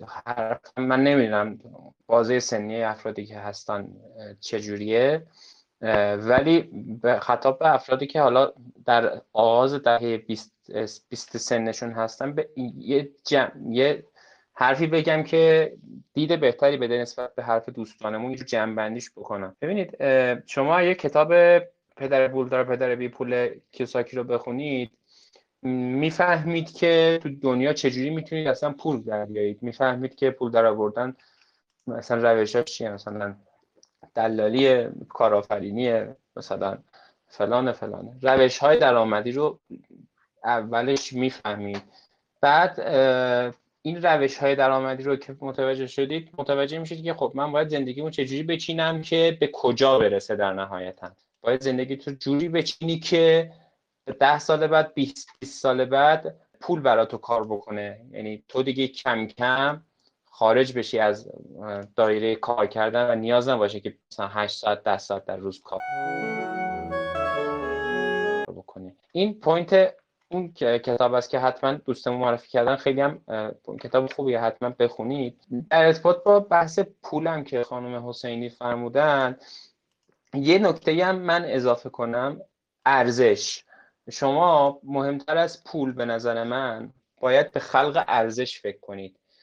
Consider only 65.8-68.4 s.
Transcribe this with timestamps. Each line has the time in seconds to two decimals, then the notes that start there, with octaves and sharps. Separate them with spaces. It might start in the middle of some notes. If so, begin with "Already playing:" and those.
Already playing: F#5
65.89 C#3
66.04 E3
66.19 A3
66.35 F#3
66.51 F#3
66.66 E2
66.82 E3
66.90 C#5
66.98 E2
67.14 D3 E5
67.25 D3 C#5
67.37 A4
67.44 D2
67.60 B3 G#4
67.76 B3
67.91 F#3
68.08 F#2
68.23 G#3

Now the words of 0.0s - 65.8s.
حرف من نمی‌دونم بازه سنی افرادی که هستن چجوریه. ولی به خطاب به افرادی که حالا در آغاز دهه 20 20 سنشون هستن به یه, یه حرفی بگم که دید بهتری بده نسبت به حرف دوستانمون یه جنبندیش بکنم. ببینید شما یه کتاب پدر پولدار پدر بی پول کیوساکی رو بخونید می‌فهمید که تو دنیا چجوری می‌تونید اصلا پول در بیایید می‌فهمید که پول در آوردن مثلا روشاش چیه؟ مثلا دلالی کارآفرینی مثلا فلان فلان. روش های درآمدی رو اولش می‌فهمید. بعد این روش های درآمدی رو که متوجه شدید متوجه میشید که خب من باید زندگیمو چجوری بچینم که به کجا برسه در نهایتا؟ باید زندگی تو جوری بچینی که ده سال بعد 20 سال بعد پول برات تو کار بکنه. یعنی تو دیگه کم کم خارج بشی از دایره کار کردن و نیاز نباشه که مثلا 8 ساعت 10 ساعت در روز کار